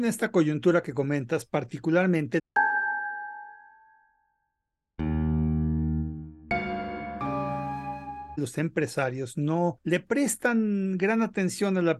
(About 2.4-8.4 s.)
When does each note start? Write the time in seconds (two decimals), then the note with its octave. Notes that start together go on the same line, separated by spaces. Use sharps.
2.56 G#5 A5 G6 G#6
4.99 D#2
6.51 G#1 D2 G2 F5 C#7
7.21 C#3 G3 G#5 D6